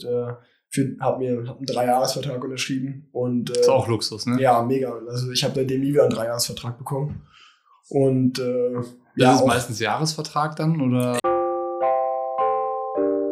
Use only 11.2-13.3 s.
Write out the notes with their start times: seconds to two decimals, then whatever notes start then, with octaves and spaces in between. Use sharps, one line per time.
11.24 F4 C5 G5 D6
11.81 C5 E5 G5 C6
12.38 A4 C5 G5 C6
12.95 D4 G4 A#4 D5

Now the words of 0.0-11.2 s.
Äh, habe mir hab einen Dreijahresvertrag unterschrieben und äh, ist auch Luxus, ne? Ja, mega. Also ich habe seitdem nie wieder einen Dreijahresvertrag bekommen. Und äh, ja, ja ist auch, meistens Jahresvertrag dann oder?